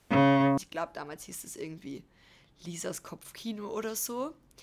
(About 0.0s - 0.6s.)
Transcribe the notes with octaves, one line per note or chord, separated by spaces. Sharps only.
C#3